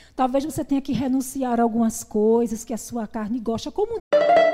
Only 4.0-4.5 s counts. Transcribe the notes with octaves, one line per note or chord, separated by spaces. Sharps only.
D5
E5
F5
E5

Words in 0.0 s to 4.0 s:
Talvez você tenha que renunciar a algumas coisas que a sua carne gosta, como um